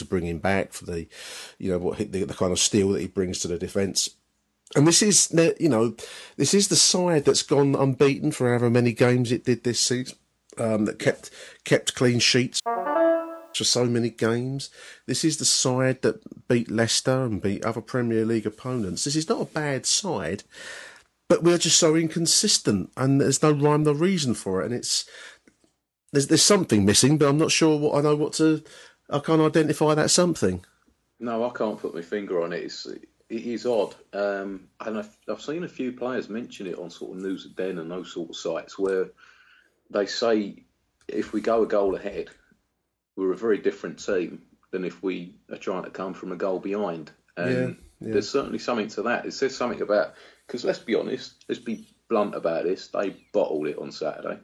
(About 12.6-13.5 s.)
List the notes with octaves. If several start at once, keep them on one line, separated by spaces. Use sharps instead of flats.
A#3
F#3
D4
E4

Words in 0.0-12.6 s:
to bring him back for the, you know, what the, the kind of steel that he brings to the defence. And this is, you know, this is the side that's gone unbeaten for however many games it did this season. Um, that kept kept clean sheets